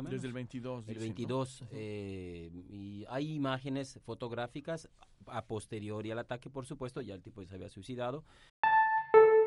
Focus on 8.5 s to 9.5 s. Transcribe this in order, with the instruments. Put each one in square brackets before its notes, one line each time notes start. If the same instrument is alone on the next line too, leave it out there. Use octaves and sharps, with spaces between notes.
[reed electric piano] A5
A4